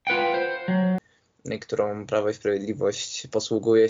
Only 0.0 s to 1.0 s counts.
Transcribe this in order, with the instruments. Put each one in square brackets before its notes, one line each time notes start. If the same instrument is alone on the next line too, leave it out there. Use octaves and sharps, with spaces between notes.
[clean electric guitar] F4 B4 F#5 G5
C5
F#3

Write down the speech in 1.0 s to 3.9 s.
y, którą Prawo i Sprawiedliwość posługuje